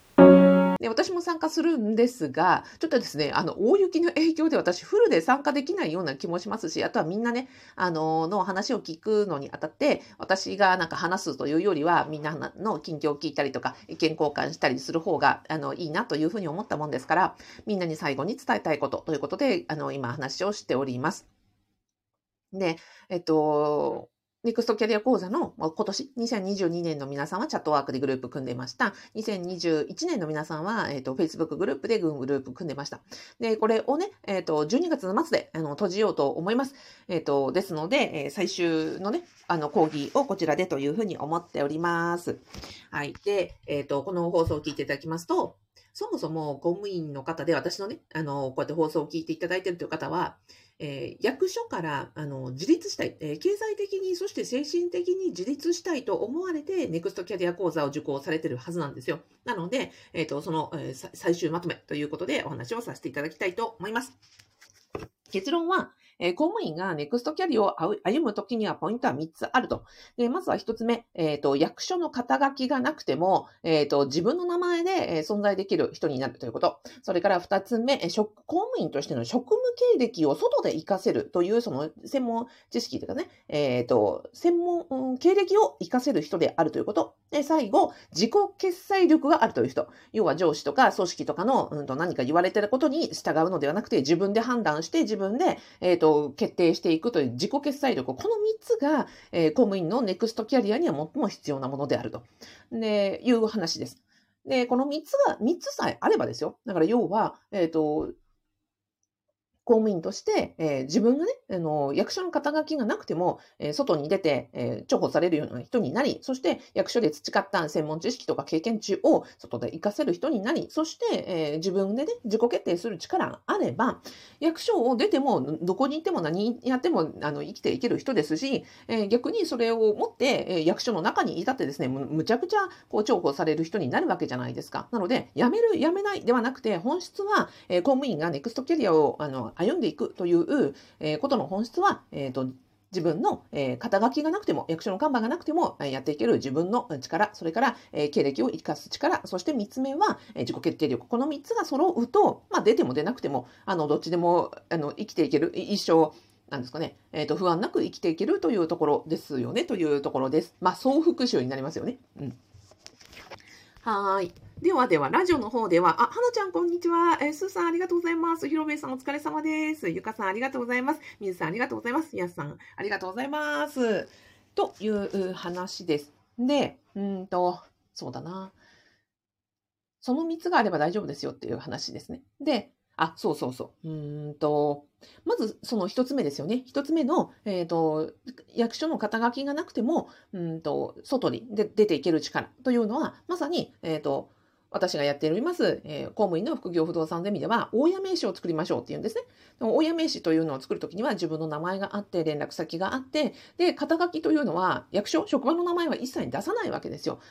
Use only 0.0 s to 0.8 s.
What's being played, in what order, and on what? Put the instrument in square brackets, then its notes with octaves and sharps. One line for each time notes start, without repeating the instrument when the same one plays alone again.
[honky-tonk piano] F#3 C#4 C#5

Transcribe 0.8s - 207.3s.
で、私も参加するんですが、ちょっとですね、あの、大雪の影響で私フルで参加できないような気もしますし、あとはみんなね、あの、の話を聞くのにあたって、私がなんか話すというよりは、みんなの近況を聞いたりとか、意見交換したりする方が、あの、いいなというふうに思ったもんですから、みんなに最後に伝えたいことということで、あの、今話をしております。で、えっと、ネクストキャリア講座の今年、2022年の皆さんはチャットワークでグループ組んでました。2021年の皆さんは、えっ、ー、と、Facebook グループでグループ組んでました。で、これをね、えっ、ー、と、12月の末で、あの、閉じようと思います。えっ、ー、と、ですので、え最終のね、あの、講義をこちらでというふうに思っております。はい。で、えっ、と、この放送を聞いていただきますと、そもそも公務員の方で私のね、あの、こうやって放送を聞いていただいているという方は、えー、役所からあの自立したい、えー、経済的に、そして精神的に自立したいと思われて、ネクストキャリア講座を受講されているはずなんですよ。なので、えっ、ー、と、その、え最終まとめということでお話をさせていただきたいと思います。結論は、え、公務員がネクストキャリアを歩むときにはポイントは3つあると。で、まずは1つ目、えっ、ー、と、役所の肩書きがなくても、えっ、ー、と、自分の名前で、え存在できる人になるということ。それから2つ目、え公務員としての職務 経歴を外で活かせるという、その専門知識というかね、えっ、と、専門、うん、経歴を活かせる人であるということ。で、最後、自己決済力があるという人。要は上司とか組織とかの、うん、と何か言われてることに従うのではなくて、自分で判断して自分で、えっ、と、決定していくという自己決済力、この3つが、えー、公務員のネクストキャリアには最も必要なものであると、で、いう話です。で、この3つが、3つさえあればですよ。だから要は、えっ、ー、と、公務員として、えー、自分がね、あの、役所の肩書きがなくても、えー、外に出て、えー、重宝されるような人になり、そして役所で培った専門知識とか経験値を外で活かせる人になり、そして、え、自分でね、自己決定する力があれば、役所を出ても、どこにいても何やっても、あの、生きていける人ですし、え、逆にそれを持って、え、役所の中にいたってですね、むちゃくちゃ、こう、重宝される人になるわけじゃないですか。なので、辞める、辞めないではなくて、本質は、え、公務員がネクストキャリアを、あの、歩んでいくという、えことの本質は、えっ、ー、と、自分の、えー、肩書きがなくても、役所の看板がなくても、え、やっていける自分の力、それから、えー、経歴を生かす力、そして三つ目は、え自己決定力。この三つが揃うと、まあ出ても出なくても、あの、どっちでも、あの、生きていける、一生、なんですかね、えっ、と、不安なく生きていけるというところですよね、というところです。まあ、総復習になりますよね。うん。はーい。ではでは、ラジオの方では、あ、はなちゃんこんにちは。えー、すーさんありがとうございます。ひろべさんお疲れ様です。ゆかさんありがとうございます。みずさんありがとうございます。やすさんありがとうございます。という話です。で、うんと、そうだな。その3つがあれば大丈夫ですよっていう話ですね。で、あ、そうそうそう。うんと、まずその一つ目ですよね。一つ目の、えっ、ー、と、役所の肩書きがなくても、うんと、外に出ていける力というのは、まさに、えっ、ー、と、私がやっております、えー、公務員の副業不動産ゼミでは、大家名刺を作りましょうっていうんですね。でも大家名刺というのを作るときには自分の名前があって、連絡先があって、で、肩書きというのは、役所、職場の名前は一切出さないわけですよ。